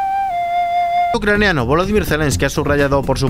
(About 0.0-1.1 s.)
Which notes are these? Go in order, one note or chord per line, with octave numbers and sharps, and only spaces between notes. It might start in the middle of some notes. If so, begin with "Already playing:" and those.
Already playing: G5
F5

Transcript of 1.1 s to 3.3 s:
ucraniano Volodymyr Zelensky ha subrayado por su